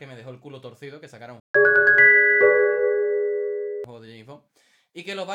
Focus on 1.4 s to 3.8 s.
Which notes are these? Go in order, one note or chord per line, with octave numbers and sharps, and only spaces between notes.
G#4 D5 G#6
F#6
F#6
G#6
B6
G#4 B4 D5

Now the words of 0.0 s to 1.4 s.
que me dejó el culo torcido que sacara un